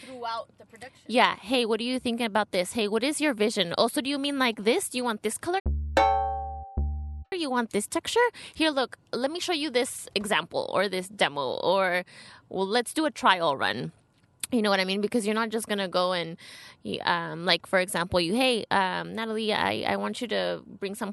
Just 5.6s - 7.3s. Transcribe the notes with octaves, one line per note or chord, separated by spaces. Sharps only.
D2
A4 C#5 G5
D2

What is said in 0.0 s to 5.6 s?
Throughout the production. Yeah, hey, what are you thinking about this? Hey, what is your vision? Also, do you mean like this? Do you want this color?